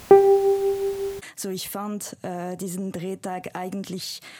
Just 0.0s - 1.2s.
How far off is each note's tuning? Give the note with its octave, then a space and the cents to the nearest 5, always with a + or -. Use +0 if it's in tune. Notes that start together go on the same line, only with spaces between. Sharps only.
G4 +10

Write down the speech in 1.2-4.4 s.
So ich fand äh, diesen Drehtag eigentlich